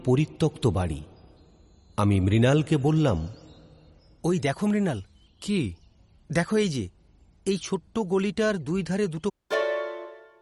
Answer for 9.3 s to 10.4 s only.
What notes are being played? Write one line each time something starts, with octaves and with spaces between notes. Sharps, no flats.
F4 F#4 A4 C#5 D5 E5